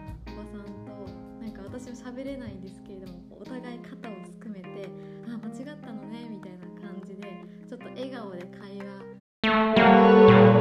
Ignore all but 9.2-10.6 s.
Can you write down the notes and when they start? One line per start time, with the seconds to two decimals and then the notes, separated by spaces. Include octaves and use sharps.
9.44 A3
9.76 G3 A#3 A4 B4 C#5 F#5
10.28 A#2